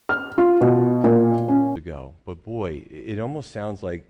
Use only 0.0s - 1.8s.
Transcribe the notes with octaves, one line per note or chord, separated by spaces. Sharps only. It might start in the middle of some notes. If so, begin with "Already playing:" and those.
F6
F4
B2
A#2
C#4